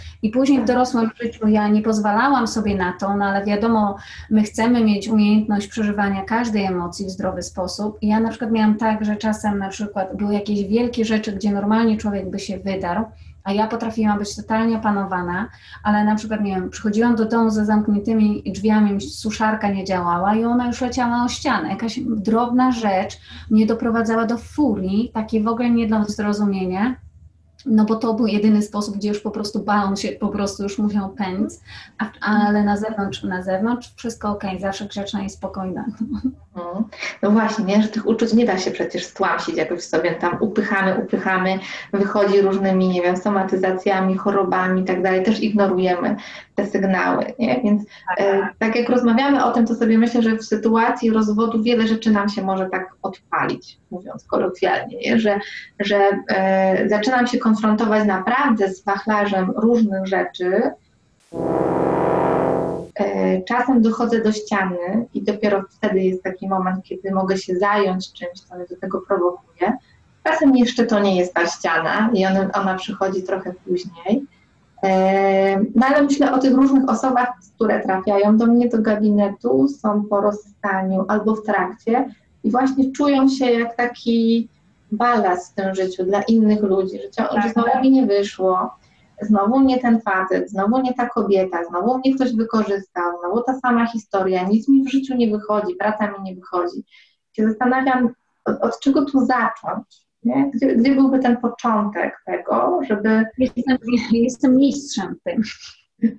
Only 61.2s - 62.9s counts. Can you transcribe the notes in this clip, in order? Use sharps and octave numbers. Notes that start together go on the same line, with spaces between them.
C2 F2 D#3 E3 F#3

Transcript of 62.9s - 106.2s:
czasem dochodzę do ściany i dopiero wtedy jest taki moment, kiedy mogę się zająć czymś, co mnie do tego prowokuje. Czasem jeszcze to nie jest ta ściana i ona, ona przychodzi trochę później. No ale myślę o tych różnych osobach, które trafiają do mnie do gabinetu, są po rozstaniu albo w trakcie i właśnie czują się jak taki balast w tym życiu dla innych ludzi, że, tak, że znowu tak. mi nie wyszło, znowu nie ten facet, znowu nie ta kobieta, znowu mnie ktoś wykorzystał, znowu ta sama historia, nic mi w życiu nie wychodzi, praca mi nie wychodzi. Się zastanawiam, od, od czego tu zacząć nie? Gdzie, gdzie byłby ten początek tego, żeby... Jestem, jestem mistrzem tym.